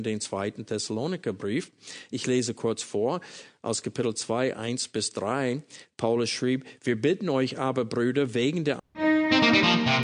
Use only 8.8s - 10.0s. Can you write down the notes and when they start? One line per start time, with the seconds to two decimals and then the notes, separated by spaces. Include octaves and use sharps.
8.98 D#4
9.31 C4 D#4
9.42 A#3
9.54 G3
9.63 F3 A#3
9.86 C3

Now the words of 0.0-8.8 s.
den zweiten Thessalonikerbrief. Ich lese kurz vor aus Kapitel 2, 1 bis 3. Paulus schrieb, wir bitten euch aber, Brüder, wegen der